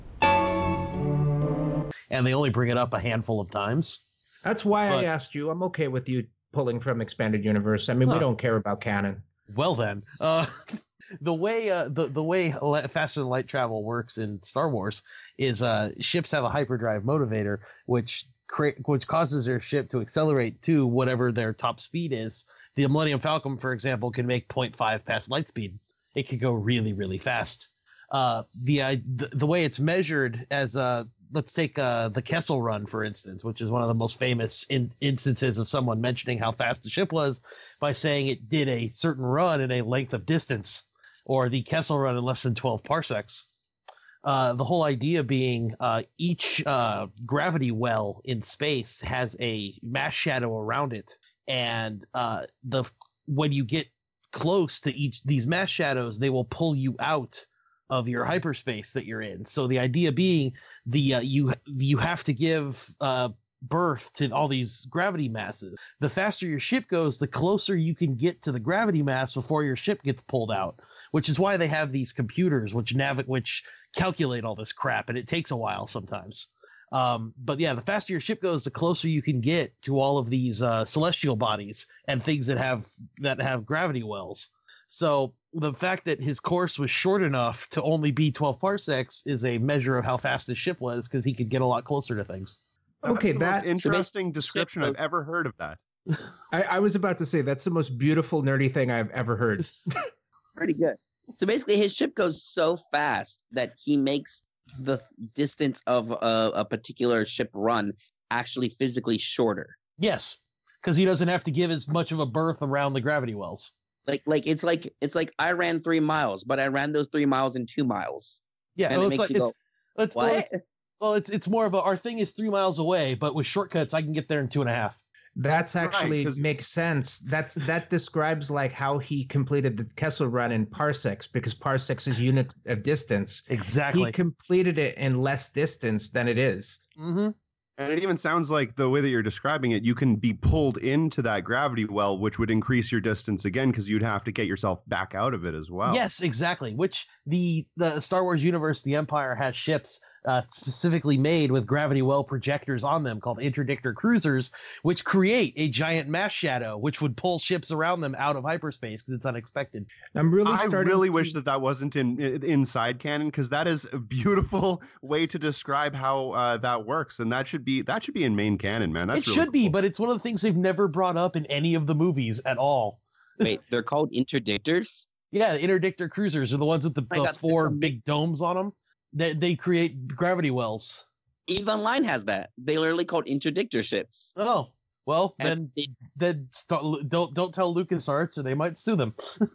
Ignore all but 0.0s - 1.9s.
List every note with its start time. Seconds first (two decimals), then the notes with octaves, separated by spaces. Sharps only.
0.22 F#2 E4 C#5 A5 C#6
0.59 F1
0.94 D3 F#3
1.42 D#3 C4 D4